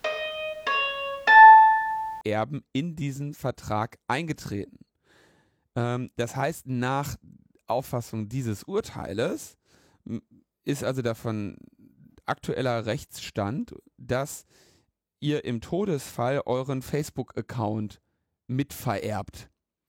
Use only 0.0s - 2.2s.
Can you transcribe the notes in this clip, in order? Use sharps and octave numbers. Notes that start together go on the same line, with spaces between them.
D#5
C#5
A5